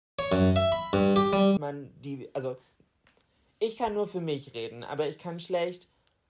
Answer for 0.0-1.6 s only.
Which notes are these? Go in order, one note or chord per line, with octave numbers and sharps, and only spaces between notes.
C#5
F#2
E5
B5
G2
G4
G3